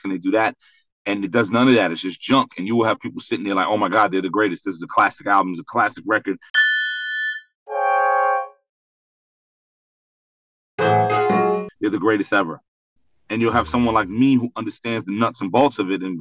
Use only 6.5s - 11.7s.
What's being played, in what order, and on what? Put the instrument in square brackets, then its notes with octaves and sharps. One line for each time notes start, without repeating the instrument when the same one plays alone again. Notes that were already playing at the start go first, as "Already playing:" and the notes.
[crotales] F#6 A6 G7
[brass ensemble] G#4 C5 C#5 F5 G5
[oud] A2 E3 F#3 [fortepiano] G#4 C5
[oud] F4 F#4 G#4
[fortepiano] F#3 G#3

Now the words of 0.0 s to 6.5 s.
Can they do that? And it does none of that. It's just junk. And you will have people sitting there like, oh my God, they're the greatest. This is a classic album, it's a classic record.